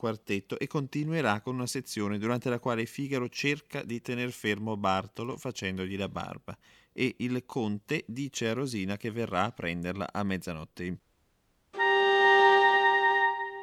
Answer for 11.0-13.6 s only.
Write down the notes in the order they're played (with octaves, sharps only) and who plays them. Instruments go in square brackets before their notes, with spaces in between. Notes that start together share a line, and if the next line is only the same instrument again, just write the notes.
[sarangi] G4 [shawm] A#5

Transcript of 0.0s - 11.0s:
quartetto e continuerà con una sezione durante la quale Figaro cerca di tener fermo Bartolo facendogli la barba e il conte dice a Rosina che verrà a prenderla a mezzanotte in